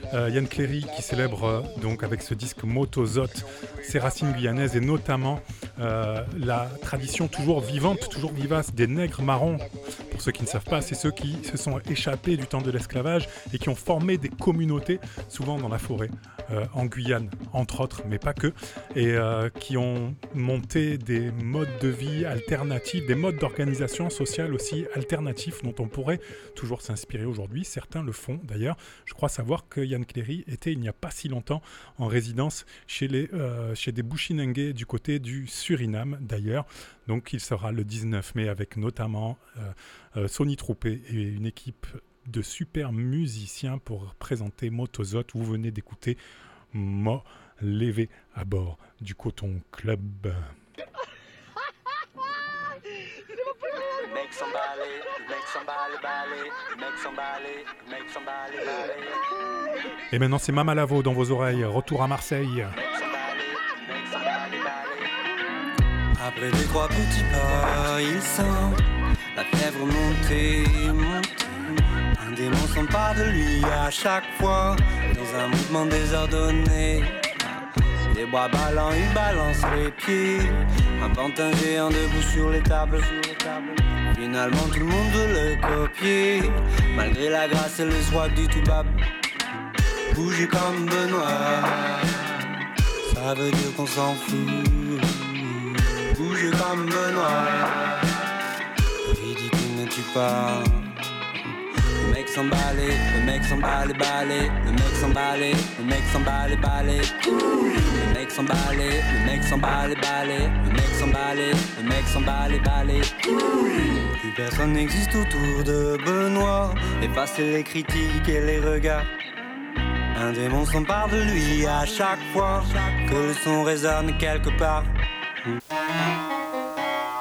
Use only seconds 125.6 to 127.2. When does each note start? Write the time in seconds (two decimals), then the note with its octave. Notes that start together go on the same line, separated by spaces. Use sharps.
125.70 D#3 D#4
125.88 E3
125.98 D3
126.06 D#3 F4
126.30 C#4
126.53 C4
126.77 B2 C#4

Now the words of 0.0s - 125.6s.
Euh, Yann Cléry qui célèbre euh, donc avec ce disque Motozot ses racines guyanaises et notamment euh, la tradition toujours vivante, toujours vivace des nègres marrons. Pour ceux qui ne savent pas, c'est ceux qui se sont échappés du temps de l'esclavage et qui ont formé des communautés, souvent dans la forêt, euh, en Guyane, entre autres, mais pas que, et euh, qui ont monté des modes de vie alternatifs, des modes d'organisation sociale aussi alternatifs dont on pourrait toujours s'inspirer aujourd'hui. Certains le font d'ailleurs. Je crois savoir que Yann Cléry était il n'y a pas si longtemps en résidence chez, les, euh, chez des Bushinengue du côté du Suriname d'ailleurs. Donc il sera le 19 mai avec notamment euh, euh, Sony Troupé et une équipe de super musiciens pour présenter Motozot. Vous venez d'écouter Mo Levé à bord du Coton Club. Make somebody, make somebody ballet, make somebody, make somebody ballet, Et maintenant c'est Mama Lavo dans vos oreilles. Retour à Marseille. make somebody, make somebody ballet. Après deux trois petits pas, il sent la fièvre monter, monter. Un démon s'empare de lui à chaque fois dans un mouvement désordonné. Les bras ballants, il balance les pieds. Un pantin géant debout sur les tables. Finalement, tout le monde veut le copier. Malgré la grâce et le swag du tout bab. Bouger comme Benoît. Ça veut dire qu'on s'en fout. Bouger comme Benoît. Ridicule, ne tue pas. Le mec s'emballait, le mec s'emballait, balai, le mec s'emballait, le mec s'emballait, balai. Le mec s'emballait, le mec s'emballait, balai, le mec s'emballait, le mec s'emballait, balai. Plus personne n'existe autour de Benoît, effacer les critiques et les regards. Un démon s'empare de lui à chaque fois que le son résonne quelque part.